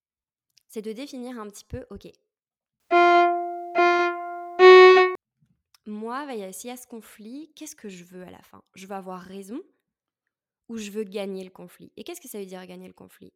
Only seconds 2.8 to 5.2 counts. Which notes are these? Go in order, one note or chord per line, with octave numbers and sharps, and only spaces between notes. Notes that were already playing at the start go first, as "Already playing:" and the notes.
F4
F4
F#4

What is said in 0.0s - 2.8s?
c'est de définir un petit peu, ok,